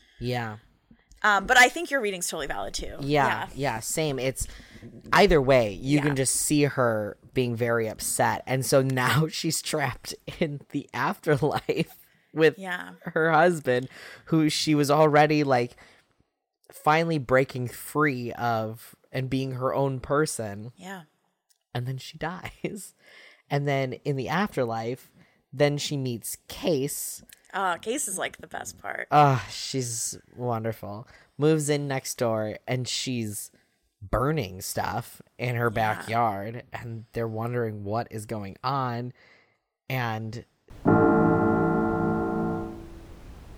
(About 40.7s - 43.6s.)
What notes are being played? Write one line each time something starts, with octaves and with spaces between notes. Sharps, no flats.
A1 G2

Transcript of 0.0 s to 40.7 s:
Yeah. Um, but I think your reading's totally valid too. Yeah, yeah, same. It's either way, you Yeah. can just see her being very upset. And so now she's trapped in the afterlife with Yeah. her husband, who she was already like finally breaking free of and being her own person. Yeah. And then she dies. And then in the afterlife, then she meets Kase. Uh, Kase is like the best part. Ah, she's wonderful. Moves in next door and she's burning stuff in her backyard and they're wondering what is going on and